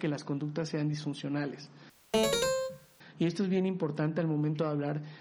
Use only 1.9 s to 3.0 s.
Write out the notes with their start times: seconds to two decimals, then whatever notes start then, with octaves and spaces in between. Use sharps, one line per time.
2.14 A3
2.23 C#5
2.33 A#4
2.42 C5